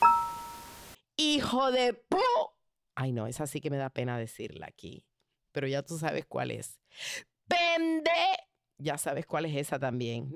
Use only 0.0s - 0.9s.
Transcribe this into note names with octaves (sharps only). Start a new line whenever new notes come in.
A#5 E6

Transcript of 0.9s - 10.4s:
hijo de. Ay, no, esa sí que me da pena decirla aquí, pero ya tú sabes cuál es. Pende ya sabes cuál es esa también.